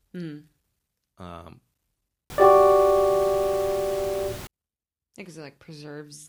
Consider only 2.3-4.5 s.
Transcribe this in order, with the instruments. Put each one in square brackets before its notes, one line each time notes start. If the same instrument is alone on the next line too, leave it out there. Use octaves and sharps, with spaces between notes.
[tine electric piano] F#4 G4 D5